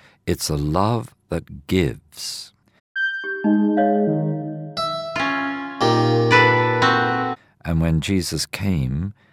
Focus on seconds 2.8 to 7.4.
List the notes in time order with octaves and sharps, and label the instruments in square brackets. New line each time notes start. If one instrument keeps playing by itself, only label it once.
[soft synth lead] G6
[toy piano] G4
[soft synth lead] G#3 [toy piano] D#4
[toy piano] C#5 D#5 F5
[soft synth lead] D#3
[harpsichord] E5
[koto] C#4 F4
[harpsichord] A#2 D#3 G4
[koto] A4 B4 D5
C4 F#4